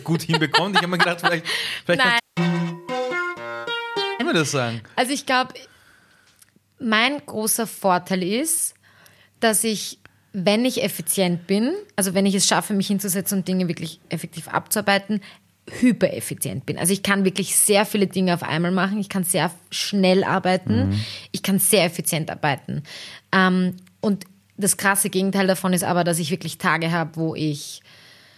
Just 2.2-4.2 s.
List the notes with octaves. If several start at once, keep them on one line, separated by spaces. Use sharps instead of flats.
E3
B3
F4
A#2
A#4
G4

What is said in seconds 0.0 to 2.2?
gut hinbekommt. Ich habe mir gedacht, vielleicht, vielleicht kannst